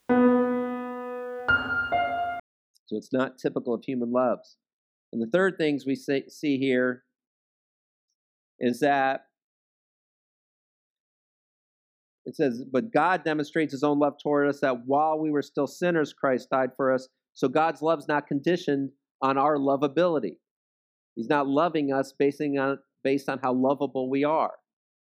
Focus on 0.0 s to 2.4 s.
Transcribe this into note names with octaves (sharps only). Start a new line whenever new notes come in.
B3
F6
F5